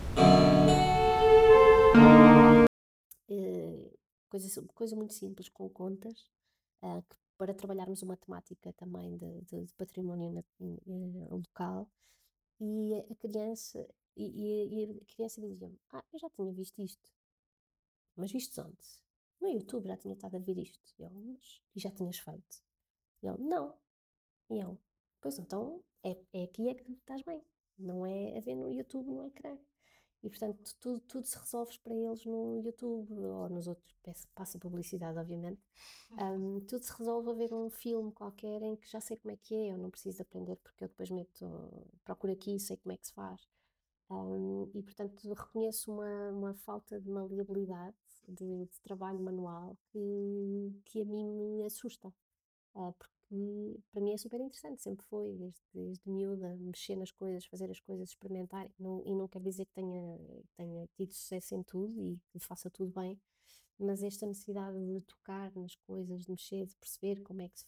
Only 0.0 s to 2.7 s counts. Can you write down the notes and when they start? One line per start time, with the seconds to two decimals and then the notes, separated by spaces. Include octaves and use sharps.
0.17 F#2 B2 D3
0.68 F#4 A4
1.51 C5
1.94 D3 A#3 D#4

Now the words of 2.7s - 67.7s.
eh, coisa, coisa muito simples, com contas, uh, que, para trabalharmos uma temática também de, de, de património na, uh, local. E a criança, e, e a criança dizia-me: Ah, eu já tinha visto isto. Mas visto onde? No YouTube já tinha estado a ver isto. Eu, mas, e já tinhas feito? Ele, não. E eu, pois então, é, é aqui é que estás bem. Não é a ver no YouTube, no ecrã. E portanto, tudo, tudo se resolve para eles no YouTube ou nos outros, passa publicidade, obviamente. Um, tudo se resolve a ver um filme qualquer em que já sei como é que é, eu não preciso aprender porque eu depois meto, procuro aqui e sei como é que se faz. Um, e portanto, reconheço uma, uma falta de maleabilidade de, de trabalho manual que, que a mim me assusta. Uh, porque para mim é super interessante, sempre foi, desde, desde miúda, mexer nas coisas, fazer as coisas, experimentar, não, e não quer dizer que tenha, tenha tido sucesso em tudo e que faça tudo bem, mas esta necessidade de tocar nas coisas, de mexer, de perceber como é que se